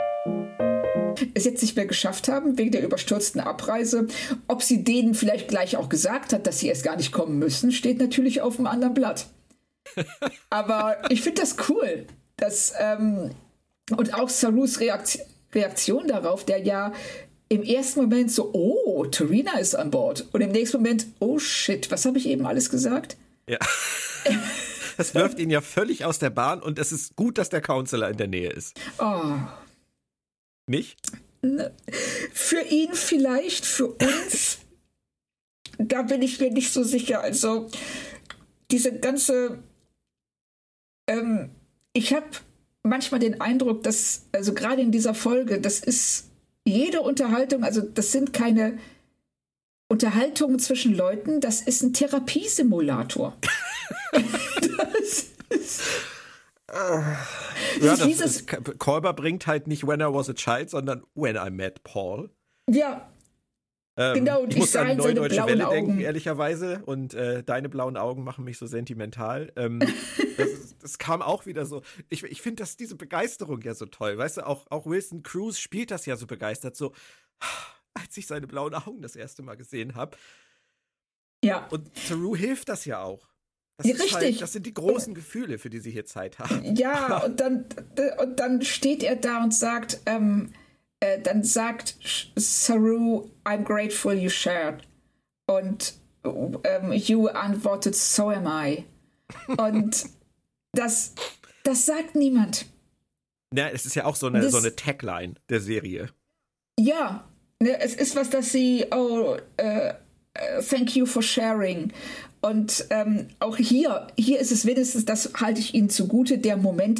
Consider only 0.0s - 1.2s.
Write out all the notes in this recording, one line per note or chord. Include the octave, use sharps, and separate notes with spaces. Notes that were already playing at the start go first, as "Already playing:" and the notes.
Already playing: D5 F5
F3 G#3
A#2 C5 D#5
C5 D#5
F3 G#3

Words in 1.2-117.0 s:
es jetzt nicht mehr geschafft haben wegen der überstürzten Abreise. Ob sie denen vielleicht gleich auch gesagt hat, dass sie erst gar nicht kommen müssen, steht natürlich auf dem anderen Blatt. Aber ich finde das cool, dass ähm, und auch Sarus Reaktion, Reaktion darauf, der ja im ersten Moment so, oh, Torina ist an Bord. Und im nächsten Moment, oh shit, was habe ich eben alles gesagt? Ja. Das wirft ihn ja völlig aus der Bahn und es ist gut, dass der Counselor in der Nähe ist. Oh. Nicht? Für ihn vielleicht, für uns, da bin ich mir nicht so sicher. Also, diese ganze. Ähm, ich habe manchmal den Eindruck, dass, also gerade in dieser Folge, das ist jede Unterhaltung, also das sind keine Unterhaltungen zwischen Leuten, das ist ein Therapiesimulator. das ist, ja, das ist, Kolber bringt halt nicht When I Was a Child, sondern When I Met Paul. Ja. Ähm, genau, und ich muss an Neue Deutsche Welle Augen. denken, ehrlicherweise. Und äh, deine blauen Augen machen mich so sentimental. Ähm, das, das, kam auch wieder so. Ich, ich finde diese Begeisterung ja so toll. Weißt du, auch, auch Wilson Cruz spielt das ja so begeistert. So, als ich seine blauen Augen das erste Mal gesehen habe. Ja. Und Saru hilft das ja auch. Das ja, richtig. Halt, das sind die großen Gefühle, für die sie hier Zeit haben. Ja, und dann, und dann steht er da und sagt, ähm, äh, dann sagt Saru, I'm grateful you shared. Und ähm, You antwortet, so am I. Und das, das sagt niemand. Ja, es ist ja auch so eine, das, so eine Tagline der Serie. Ja, ne, es ist was, dass sie, oh, uh, thank you for sharing. Und ähm, auch hier, hier ist es wenigstens, das halte ich Ihnen zugute, der Moment